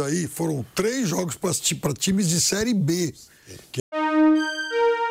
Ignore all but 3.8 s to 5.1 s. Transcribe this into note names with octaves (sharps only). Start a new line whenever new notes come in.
D#4
G6
A#4